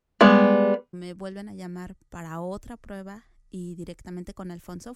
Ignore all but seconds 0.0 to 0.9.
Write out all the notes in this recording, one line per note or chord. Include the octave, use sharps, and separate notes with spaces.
G3 G#3 B3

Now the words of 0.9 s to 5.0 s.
me vuelven a llamar para otra prueba y directamente con Alfonso.